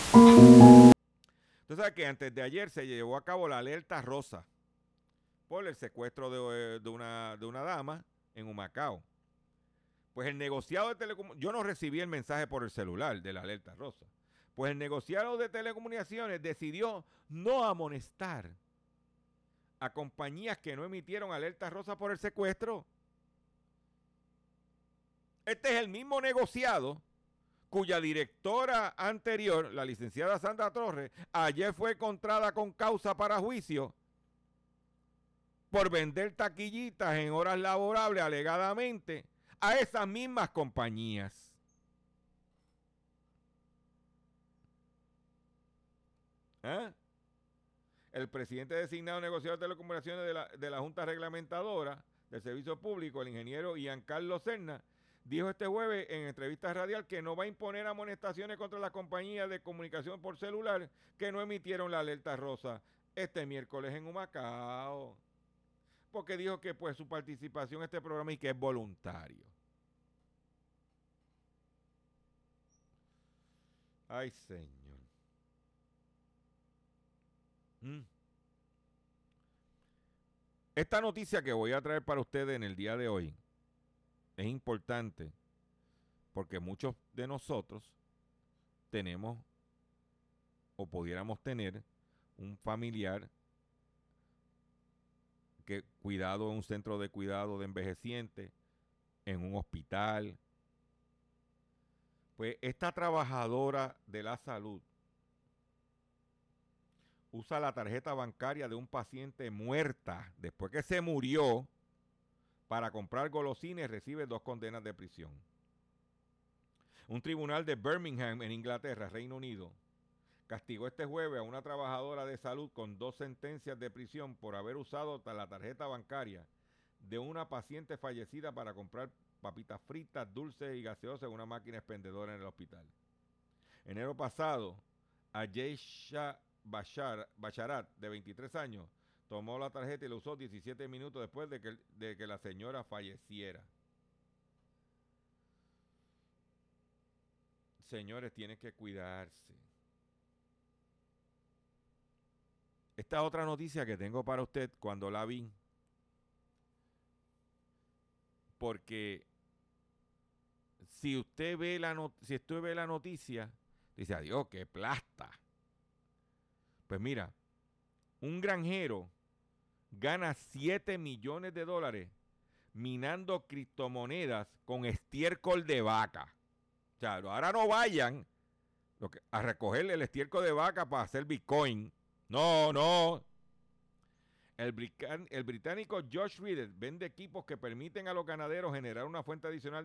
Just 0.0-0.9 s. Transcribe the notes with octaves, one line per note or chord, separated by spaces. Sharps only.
A#3 B5
B2
B2 G#5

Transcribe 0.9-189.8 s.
Usted sabe que antes de ayer se llevó a cabo la alerta rosa por el secuestro de, eh, una, de una dama en Humacao. Pues el negociado de telecomunicaciones, yo no recibí el mensaje por el celular de la alerta rosa. Pues el negociado de telecomunicaciones decidió no amonestar a compañías que no emitieron alerta rosa por el secuestro. Este es el mismo negociado cuya directora anterior, la licenciada Sandra Torres, ayer fue encontrada con causa para juicio por vender taquillitas en horas laborables alegadamente a esas mismas compañías. ¿Ah? El presidente designado negociador de telecomunicaciones de la, de la Junta Reglamentadora del Servicio Público, el ingeniero Ian Carlos Serna, dijo este jueves en entrevista radial que no va a imponer amonestaciones contra las compañías de comunicación por celular que no emitieron la alerta rosa este miércoles en Humacao. Porque dijo que pues su participación en este programa y que es voluntario. Ay, señor. Mm. Esta noticia que voy a traer para ustedes en el día de hoy es importante porque muchos de nosotros tenemos o pudiéramos tener un familiar que cuidado en un centro de cuidado de envejecientes, en un hospital. Pues esta trabajadora de la salud usa la tarjeta bancaria de un paciente muerta después que se murió para comprar golosines recibe dos condenas de prisión. Un tribunal de Birmingham en Inglaterra, Reino Unido, castigó este jueves a una trabajadora de salud con dos sentencias de prisión por haber usado la tarjeta bancaria de una paciente fallecida para comprar papitas fritas, dulces y gaseosas en una máquina expendedora en el hospital. Enero pasado, Ayeisha Bashar, Basharat, de 23 años, tomó la tarjeta y la usó 17 minutos después de que, de que la señora falleciera. Señores, tienen que cuidarse. Esta otra noticia que tengo para usted cuando la vi, porque si usted ve la not- si usted ve la noticia, dice, adiós, qué plasta. Pues mira, un granjero gana 7 millones de dólares minando criptomonedas con estiércol de vaca. O sea, ahora no vayan a recogerle el estiércol de vaca para hacer Bitcoin. No, no. El, británico Josh Reader vende equipos que permiten a los ganaderos generar una fuente adicional